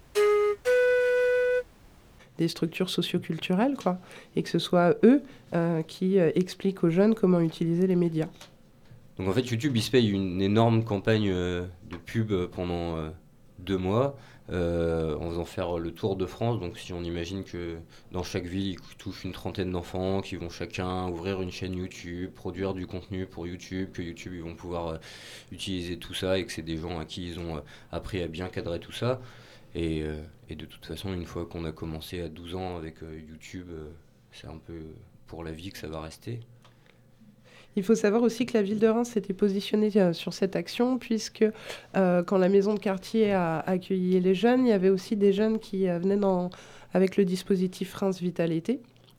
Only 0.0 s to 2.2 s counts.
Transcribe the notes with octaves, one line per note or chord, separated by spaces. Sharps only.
G#4
B4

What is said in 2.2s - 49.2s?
des structures socioculturelles, quoi, et que ce soit eux qui expliquent aux jeunes comment utiliser les médias. Donc en fait, YouTube, il se paye une énorme campagne euh, de pub pendant euh, deux mois euh, en faisant faire le tour de France. Donc si on imagine que dans chaque ville, ils touchent une trentaine d'enfants qui vont chacun ouvrir une chaîne YouTube, produire du contenu pour YouTube, que YouTube, ils vont pouvoir utiliser tout ça et que c'est des gens à qui ils ont appris à bien cadrer tout ça. Et, et de toute façon, une fois qu'on a commencé à 12 ans avec YouTube, c'est un peu pour la vie que ça va rester. Il faut savoir aussi que la ville de Reims s'était positionnée euh, sur cette action, puisque euh, quand la maison de quartier a accueilli les jeunes, il y avait aussi des jeunes qui euh, venaient avec le dispositif Reims Vitalité.